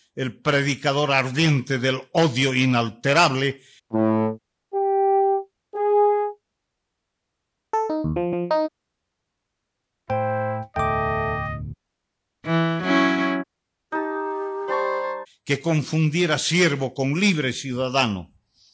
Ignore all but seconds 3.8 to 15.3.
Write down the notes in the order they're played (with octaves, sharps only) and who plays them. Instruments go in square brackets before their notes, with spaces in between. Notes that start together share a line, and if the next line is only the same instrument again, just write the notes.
[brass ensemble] A2
[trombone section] G4
G#4
[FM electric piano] A4
D#4
D#2
F3
F3
D#4
[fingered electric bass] A2 [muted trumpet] E4 [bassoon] C5 [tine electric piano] G5
[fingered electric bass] E1 D2 A2 [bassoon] A3 [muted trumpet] D#5 [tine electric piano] G5 D6
[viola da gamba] E3
F#3 C#4 E4
[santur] D#4 A5 [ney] G4
[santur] G3 A5 C#6 [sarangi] C5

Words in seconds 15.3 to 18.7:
que confundiera siervo con libre ciudadano.